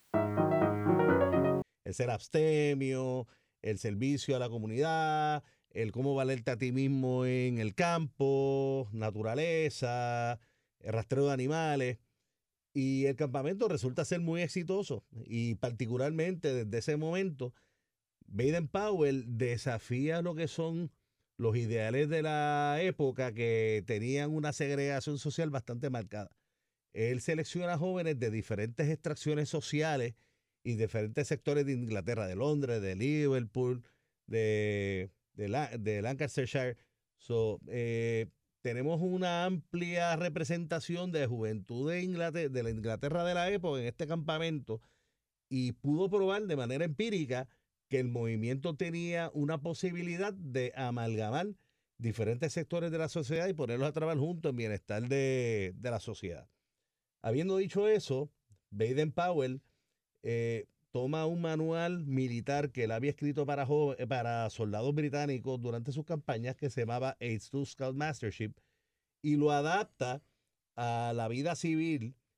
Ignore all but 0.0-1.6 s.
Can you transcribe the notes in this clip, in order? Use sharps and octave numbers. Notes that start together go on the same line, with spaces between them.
G#2 E5
D#3 F#3 D#5
E5
G#2 D#5
D#3 F#3
A#4
F#2 B4
C#5
C#3 F#3 D#5
D#5